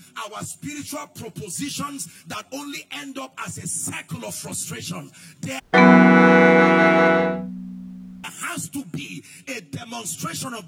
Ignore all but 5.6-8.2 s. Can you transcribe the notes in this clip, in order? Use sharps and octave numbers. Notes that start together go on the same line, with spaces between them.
F#2 E3 F#3 B3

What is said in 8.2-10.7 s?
has to be a demonstration of